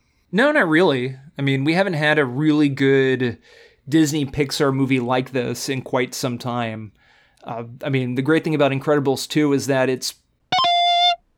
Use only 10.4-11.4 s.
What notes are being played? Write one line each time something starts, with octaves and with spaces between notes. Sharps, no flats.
F#5
C6
F5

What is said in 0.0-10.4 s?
No, not really. I mean, we haven't had a really good Disney Pixar movie like this in quite some time. Uh, I mean, the great thing about Incredibles 2 is that it's